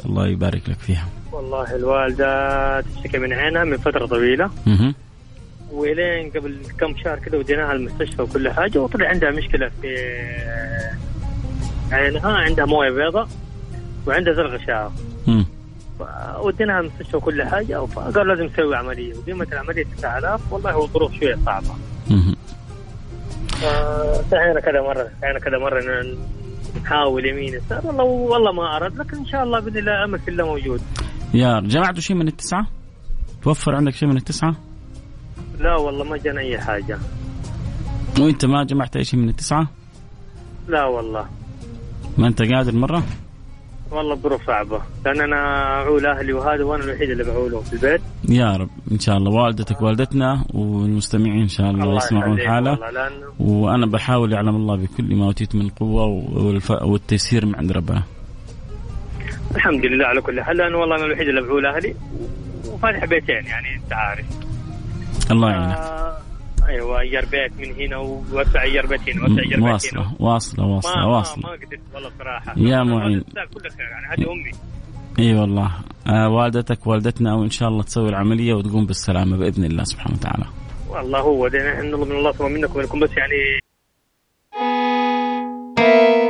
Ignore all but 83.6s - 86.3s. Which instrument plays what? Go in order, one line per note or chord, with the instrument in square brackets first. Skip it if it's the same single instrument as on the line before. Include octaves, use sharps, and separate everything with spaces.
[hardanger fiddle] B3 G#4
[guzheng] A#3 [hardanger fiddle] B3 E5